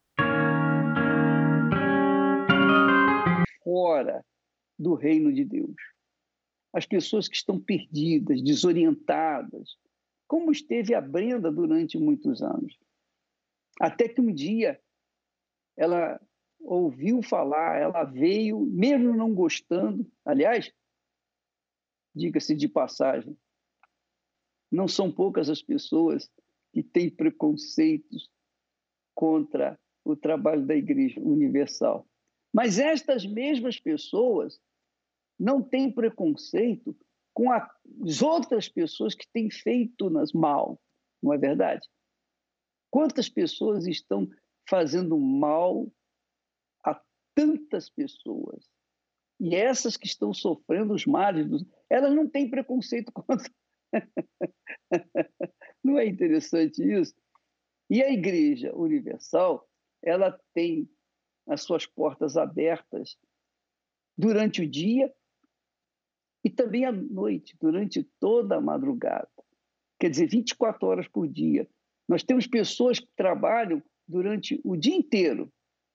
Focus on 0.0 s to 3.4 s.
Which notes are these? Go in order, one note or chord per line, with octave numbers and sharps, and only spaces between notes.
D#3 A#3 C#4 C#5
D#3 A#3 C#4
G3 C#4
G3 C#4 F5
D#5
C5
G#4
F3 G4